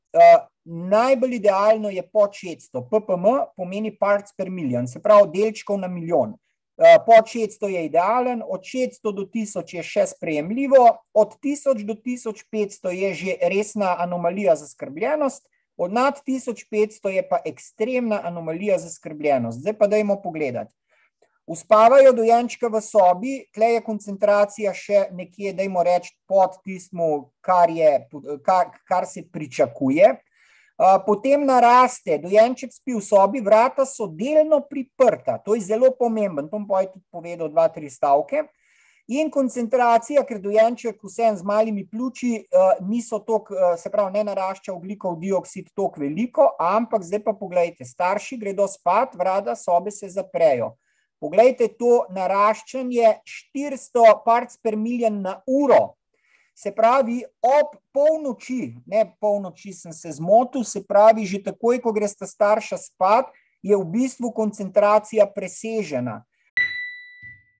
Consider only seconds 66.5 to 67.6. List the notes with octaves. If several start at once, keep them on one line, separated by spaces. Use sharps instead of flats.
B6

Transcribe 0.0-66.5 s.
E, najbolj idealno je pod 600. PPM pomeni parts per million, se pravi delčkov na milijon. E, pod 600 je idealen, od 600 do 1000 je še sprejemljivo, od 1000 do 1500 je že resna anomalija za skrbljenost. Od nad 1500 je pa ekstremna anomalija za skrbljenost. Zdaj pa dajmo pogledati. Uspavajo dojenčka v sobi, tle je koncentracija še nekje, dajmo reči, pod tistmu, kar, je, kar, kar se pričakuje. Potem naraste, dojenček spi v sobi, vrata so delno priprta. To je zelo pomemben, to bom tudi povedal dva, tri stavke. In koncentracija, ker dojenček vsem z malimi pljuči eh, niso tako, eh, se pravi, ne narašča oglikov dioksid tako veliko, ampak zdaj pa pogledajte, starši gredo spat, vrada sobe se zaprejo. Poglejte to naraščanje 400 parts per miljon na uro. Se pravi, ob polnoči, ne polnoči sem se zmotil, se pravi, že takoj, ko gre sta starša spat, je v bistvu koncentracija presežena.